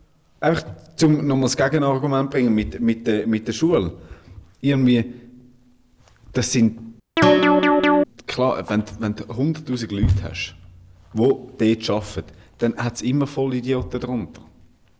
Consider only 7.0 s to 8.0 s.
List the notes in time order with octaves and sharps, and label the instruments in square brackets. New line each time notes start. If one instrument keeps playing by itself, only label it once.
[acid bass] E4
[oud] F#3 [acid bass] D4
[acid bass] D4
D4
D4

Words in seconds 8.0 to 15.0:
klar, wenn, wenn du 100'000 Leute hast, die dort arbeiten, dann hat es immer voll Idioten darunter.